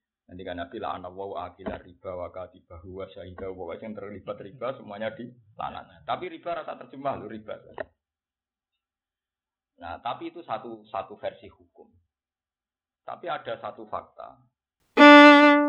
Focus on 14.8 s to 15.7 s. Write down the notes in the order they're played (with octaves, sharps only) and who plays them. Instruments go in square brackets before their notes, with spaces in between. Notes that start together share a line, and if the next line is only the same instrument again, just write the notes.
[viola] D4